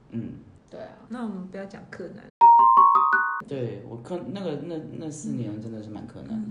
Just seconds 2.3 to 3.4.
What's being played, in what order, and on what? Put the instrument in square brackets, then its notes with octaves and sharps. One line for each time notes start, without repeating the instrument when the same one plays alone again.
[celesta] A#5
C6
C#6
D#6
F#6